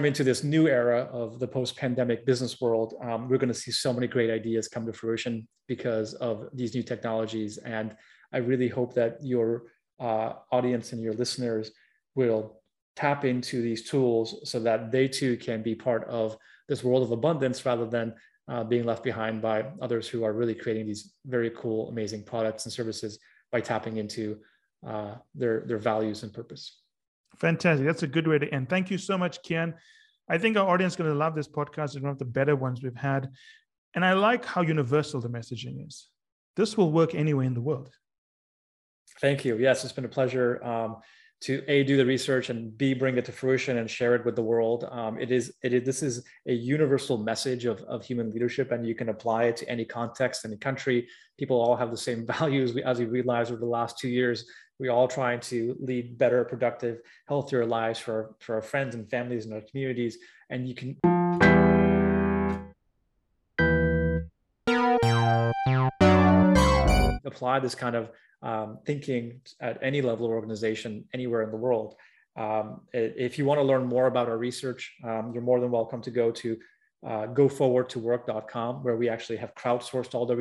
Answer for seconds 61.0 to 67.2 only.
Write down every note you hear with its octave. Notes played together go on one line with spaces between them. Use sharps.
F3
E2 G3 E4 G6 B6
D#2 E3 B4 G6 B6
B3 A#4
A#2 G5
C3
F#2 F#3 D4 D5
C#2 C5 B5 C#6
G1 F#5 D7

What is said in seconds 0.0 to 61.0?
into this new era of the post-pandemic business world, um, we're going to see so many great ideas come to fruition because of these new technologies. And I really hope that your uh, audience and your listeners will tap into these tools so that they too can be part of this world of abundance rather than uh, being left behind by others who are really creating these very cool, amazing products and services by tapping into uh, their their values and purpose. Fantastic. That's a good way to end. Thank you so much, Kian. I think our audience is going to love this podcast. It's one of the better ones we've had. And I like how universal the messaging is. This will work anywhere in the world. Thank you. Yes, it's been a pleasure. Um, to a do the research and b bring it to fruition and share it with the world. Um, it is it is this is a universal message of, of human leadership and you can apply it to any context any country. People all have the same values. We, as we realized over the last two years we're all trying to lead better productive healthier lives for for our friends and families and our communities. And you can